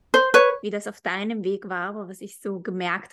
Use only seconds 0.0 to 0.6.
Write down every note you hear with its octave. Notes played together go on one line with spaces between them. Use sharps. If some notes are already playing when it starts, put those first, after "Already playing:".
C5
B4 C#5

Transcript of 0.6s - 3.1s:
wie das auf deinem Weg war, aber was ich so gemerkt